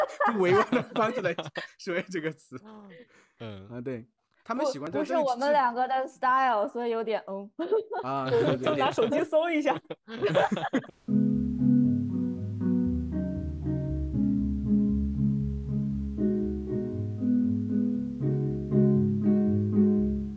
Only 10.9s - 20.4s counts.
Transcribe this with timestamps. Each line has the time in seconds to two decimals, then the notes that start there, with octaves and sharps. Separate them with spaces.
11.08 C#3 G#3 B3
11.34 C#2
11.59 C#3 G#3 B3
11.84 G#2
12.09 F#3 B3
12.35 G#2
12.61 F#3 B3
12.86 D#2
13.12 C#3 F#3 D#4
13.36 D#2
13.62 C#3 F#3 D#4
13.87 C#2
14.13 B2 G#3 C#4
14.38 C#2
14.63 B2 G#3 C#4
14.89 C#2
15.15 C#3 G#3
15.40 C#2
15.65 C#3 G#3
15.91 C#2
16.16 B2 G#3 D#4 F#4
16.42 C#2
16.67 B2 G#3 D#4 F#4
16.92 G#2
17.18 G#3 B3
17.43 G#2
17.69 G#3 B3
17.95 C#2
18.20 C#3 G#3 D#4 F#4
18.46 C#2
18.70 C#3 G#3 D#4 F#4
18.96 G#2
19.22 G#3 D#4 F#4
19.47 G#2
19.72 G#3 D#4 F#4
19.98 C#2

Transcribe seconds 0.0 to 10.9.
更委婉的方式来说这个词嗯啊。对 他们喜欢这不是我们两个的 style，所以有点嗯。啊，就拿手机搜一下。